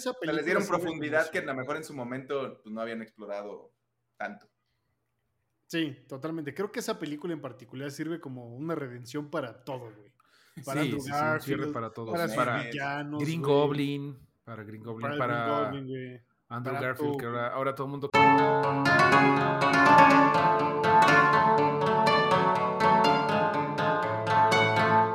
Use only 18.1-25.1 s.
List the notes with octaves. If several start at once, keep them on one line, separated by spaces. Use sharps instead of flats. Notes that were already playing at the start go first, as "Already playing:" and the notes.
C#3 A4
G#3
C#3
G#3 F4
F#4
C#3 G#4
F3 G#3
C#3 F#4
F4
F3 G#3 D4
C#4
D3 D4
F3 A3
D3
F3 A3
F#4
D3 F4
F#3 A3
D3
F#3
A3
B2 D5
F#3 A3
B2
F#3 A3
D3 F5
F3 G#3
D3
F3 G#3
A2
F3 A3
A2 F#5
F3 A3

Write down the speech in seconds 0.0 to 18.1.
les dieron profundidad que a lo mejor en su momento pues, no habían explorado tanto. Sí, totalmente. Creo que esa película en particular sirve como una redención para todo, güey. Para sí, sí, sirve para todos. Para, Green Goblin, para Green Goblin, para, Green Goblin, Andrew Garfield, que ahora, todo el mundo